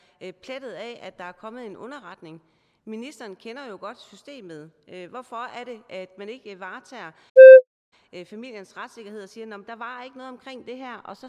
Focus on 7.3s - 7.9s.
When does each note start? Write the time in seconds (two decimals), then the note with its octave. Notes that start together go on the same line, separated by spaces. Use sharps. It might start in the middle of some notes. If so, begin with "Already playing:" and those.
7.37 C5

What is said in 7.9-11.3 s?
øh, familiens retssikkerhed og siger, at der var ikke noget omkring det her, og så